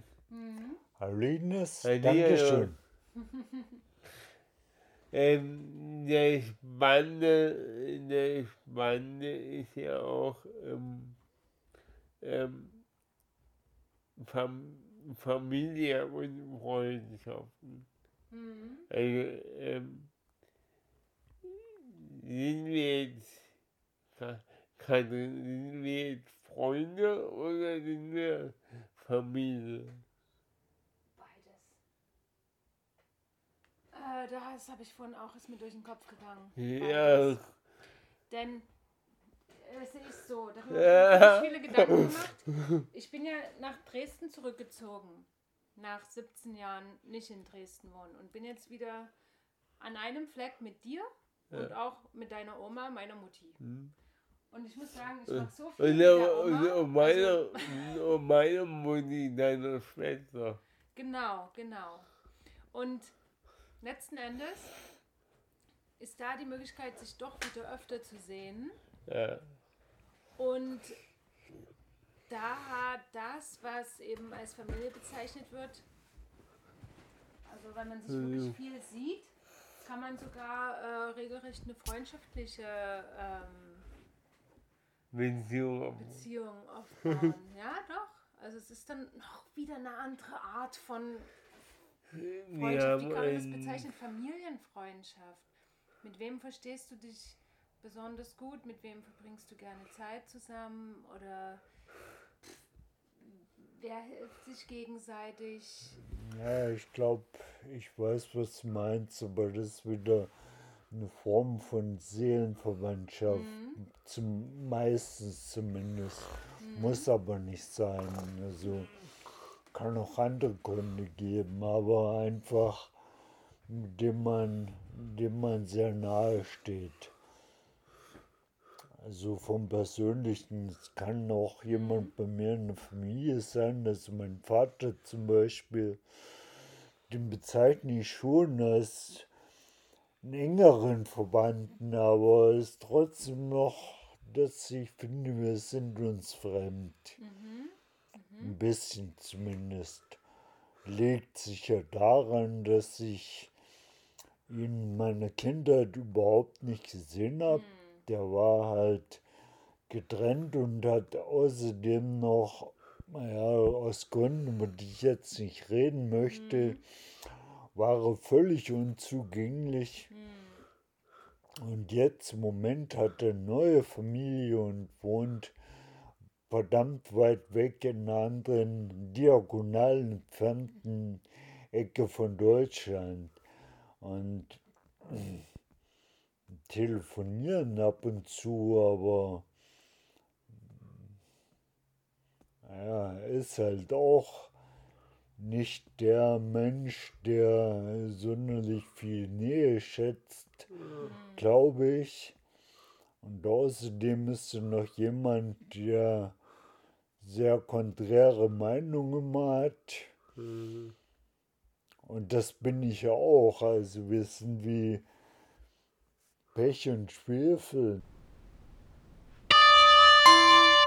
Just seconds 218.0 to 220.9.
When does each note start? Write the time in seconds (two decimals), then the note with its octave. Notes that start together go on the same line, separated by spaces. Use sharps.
219.52 D5 D#6
220.26 E4 C6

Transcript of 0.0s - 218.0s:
das. Mhm. Hallo Ines, Dankeschön. Ähm, der Spannende, der Spannende ist ja auch ähm, ähm, Fam Familie und Freundschaften. Mhm. Also, ähm, sind wir jetzt, Ka- Katrin, sind wir jetzt Freunde oder sind wir Familie? Beides. Äh, das habe ich vorhin auch, ist mir durch den Kopf gegangen. Ja, Beides. Denn äh, es ist so, darüber Ja. habe ich viele Gedanken gemacht. Ich bin ja nach Dresden zurückgezogen. Nach 17 Jahren nicht in Dresden wohnen. Und bin jetzt wieder an einem Fleck mit dir und auch mit deiner Oma, meiner Mutti. Und ich muss sagen, ich mache so viel und, mit und, und meine, Also, und meine Mutti, deine Schwester. Genau, genau. Und letzten Endes ist da die Möglichkeit, sich doch wieder öfter zu sehen. Ja, Und da hat das, was eben als Familie bezeichnet wird, also wenn man sich wirklich viel sieht, kann man sogar äh, regelrecht eine freundschaftliche ähm, Beziehung. Beziehung aufbauen. ja, doch. Also es ist dann noch wieder eine andere Art von Freundschaft. Wie kann man das ein- bezeichnen? Familienfreundschaft. Mit wem verstehst du dich besonders gut? Mit wem verbringst du gerne Zeit zusammen? Oder wer hilft sich gegenseitig? Ja, ich glaube, ich weiß, was du meinst, aber das ist wieder eine Form von Seelenverwandtschaft. Zum meistens zumindest. Muss aber nicht sein. Also kann auch andere Gründe geben, aber einfach, dem man, dem man sehr nahe steht. Also vom Persönlichen, es kann auch jemand bei mir in der Familie sein, also mein Vater zum Beispiel, den bezeichne ich schon als einen engeren Verwandten, aber es ist trotzdem noch, dass ich finde, wir sind uns fremd. Ein bisschen zumindest. Liegt sicher daran, dass ich ihn in meiner Kindheit überhaupt nicht gesehen habe. Der war halt getrennt und hat außerdem noch, naja, aus Gründen, über die ich jetzt nicht reden möchte, war er völlig unzugänglich. Und jetzt im Moment hat er eine neue Familie und wohnt verdammt weit weg in einer anderen diagonal entfernten Ecke von Deutschland. Und telefonieren ab und zu, aber ja, er ist halt auch nicht der Mensch, der sonderlich viel Nähe schätzt, glaube ich. Und außerdem ist er noch jemand, der sehr konträre Meinungen hat. Und das bin ich ja auch. Also wir sind wie Pech und Schwefel.